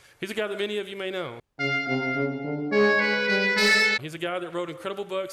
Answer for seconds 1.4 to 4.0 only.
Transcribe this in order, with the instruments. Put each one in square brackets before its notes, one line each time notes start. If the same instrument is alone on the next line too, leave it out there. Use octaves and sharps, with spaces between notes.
[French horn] C#3 [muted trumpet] F5
[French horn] C3 [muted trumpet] F5
[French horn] C#3
D3
[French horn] G#3 [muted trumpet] C#5
[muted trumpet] B4
[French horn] G3 [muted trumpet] B4
[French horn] G#3 [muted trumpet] A4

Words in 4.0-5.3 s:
He's a guy that wrote incredible books.